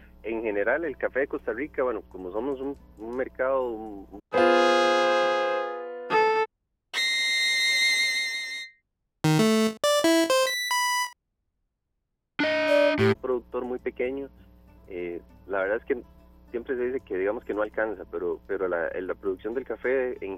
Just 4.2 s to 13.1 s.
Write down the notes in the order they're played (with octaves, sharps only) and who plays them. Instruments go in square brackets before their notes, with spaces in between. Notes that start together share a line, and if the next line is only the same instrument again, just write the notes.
[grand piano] B3 F4 [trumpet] G#4 [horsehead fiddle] C5
[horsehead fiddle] A4
[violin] A#6 C7
[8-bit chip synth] D#3
A3
D5
E4
C5
B6
B5
[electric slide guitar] D4 D#5
[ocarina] D5
[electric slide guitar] A2 [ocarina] G4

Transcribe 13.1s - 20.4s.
productor muy pequeño, eh, la verdad es que siempre se dice que digamos que no alcanza, pero, pero la, producción del café en